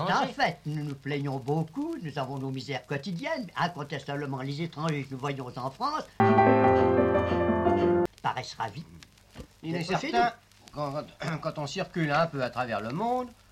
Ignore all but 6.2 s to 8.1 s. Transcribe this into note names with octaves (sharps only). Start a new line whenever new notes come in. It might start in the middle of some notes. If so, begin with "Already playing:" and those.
Already playing: A2 G4 G5
A3
G4 G5
C4
F2 G4 G5
F3 C5
C4 D5
F2 D5
F3
D5
A3
G2 F4 F5
F3